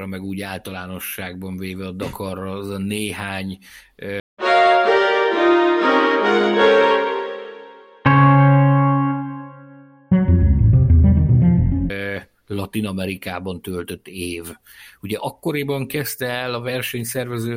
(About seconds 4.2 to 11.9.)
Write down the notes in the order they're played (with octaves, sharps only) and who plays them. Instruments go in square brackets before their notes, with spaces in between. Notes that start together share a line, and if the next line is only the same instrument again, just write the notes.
[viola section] F#4 A#4 C#5 D#5 F5
G4 A#4 D5
D#4 F4
C4 C#4 D#4 G4 A#4
G#3 F4 A#4 F#5
C#4 G4 A4 A#4 C5 C#5
[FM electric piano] C#3 [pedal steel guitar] C#4 C5 C#5
[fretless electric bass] F#3
F2
C#2
A1
C3
E2
G3
D#3
B2
F3
F1
C#4